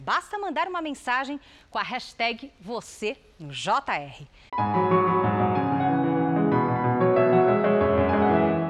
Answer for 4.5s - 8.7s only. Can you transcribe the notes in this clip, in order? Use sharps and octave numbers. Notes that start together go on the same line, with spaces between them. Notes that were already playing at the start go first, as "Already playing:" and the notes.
B5
G#2 G#5
F#3 B5
F#3 C#6
F#3 B5
G#2
G#2
C#3 G#5
C#3
F#5
E3
E3
C#3
G#3
B2 B5
B2
B5
B2
F#3 C#5
B2 E5
F#3 F#5
G#3 E5
G#3 C#5
F#2 C#5
F#2
G#3 G#5
F#5
E3 E5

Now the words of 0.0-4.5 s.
Basta mandar uma mensagem com a hashtag você no JR.